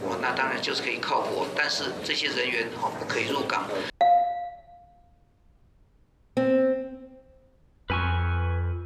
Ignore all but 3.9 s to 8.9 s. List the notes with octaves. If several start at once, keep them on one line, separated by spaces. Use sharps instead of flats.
F5
C4
F2 B4 G#5 C#6